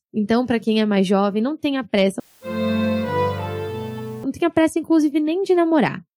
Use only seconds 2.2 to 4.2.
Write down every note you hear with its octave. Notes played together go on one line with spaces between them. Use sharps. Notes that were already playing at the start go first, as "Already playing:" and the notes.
G2 F3 A3 C5
G2 D3 F3 B4
A4
B2 A3